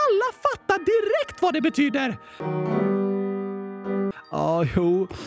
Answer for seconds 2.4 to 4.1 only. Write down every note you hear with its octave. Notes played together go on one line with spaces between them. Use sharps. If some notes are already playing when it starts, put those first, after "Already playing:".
Already playing: D#3 F#3
A3
G3 B3
G3 B3